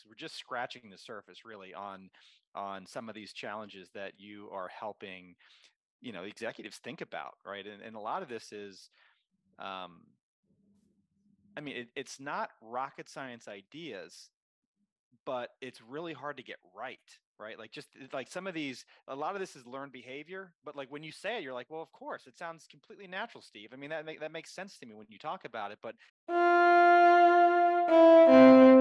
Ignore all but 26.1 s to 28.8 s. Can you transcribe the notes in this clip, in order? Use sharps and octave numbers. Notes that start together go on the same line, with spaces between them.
F4
E4
C4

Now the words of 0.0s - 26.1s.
We're just scratching the surface really on on some of these challenges that you are helping you know executives think about, right? And, and a lot of this is um, I mean, it, it's not rocket science ideas, but it's really hard to get right, right? Like just like some of these, a lot of this is learned behavior, but like when you say it, you're like, well, of course, it sounds completely natural, Steve. I mean, that make, that makes sense to me when you talk about it, but